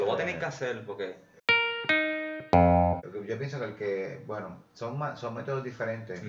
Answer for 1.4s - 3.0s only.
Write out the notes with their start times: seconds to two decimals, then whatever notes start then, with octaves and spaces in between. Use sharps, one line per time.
1.49 A#4
1.89 D#4
2.53 F2